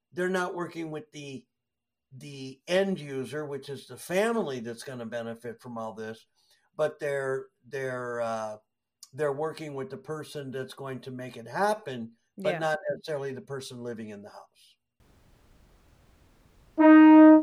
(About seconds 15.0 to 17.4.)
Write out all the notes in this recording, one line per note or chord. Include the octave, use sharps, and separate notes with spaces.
D#4